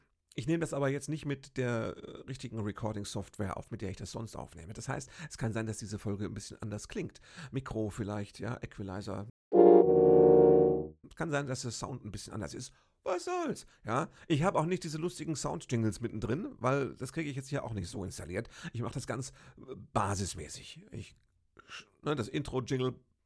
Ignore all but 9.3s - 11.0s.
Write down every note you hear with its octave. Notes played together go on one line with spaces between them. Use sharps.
F#3 G3 D4 F4 G#4 A#4
D#2 D3 F3 F#4 A#4